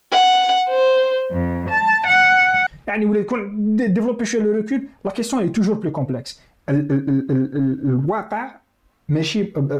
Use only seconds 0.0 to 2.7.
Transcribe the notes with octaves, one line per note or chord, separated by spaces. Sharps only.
F#5
C5
F2
A5
F#5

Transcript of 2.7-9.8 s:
يعني ولا يكون développer شوية le recul la question est toujours plus complexe الواقع ماشي